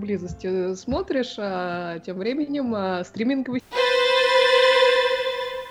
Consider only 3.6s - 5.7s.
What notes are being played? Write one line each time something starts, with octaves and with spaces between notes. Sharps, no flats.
B4 C5 A6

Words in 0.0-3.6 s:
близости смотришь, а тем временем а, стриминговый